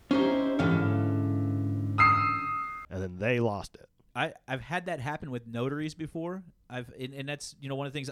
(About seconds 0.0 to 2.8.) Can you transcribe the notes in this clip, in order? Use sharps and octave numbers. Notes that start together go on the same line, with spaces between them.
C#4 D#4 E4 G4 C5
F2 G#2 D3 E3 C#4 F5
D#6 E6 C7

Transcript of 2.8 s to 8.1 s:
and then they lost it. I, I've had that happen with notaries before. I've and, and that's you know one of the things.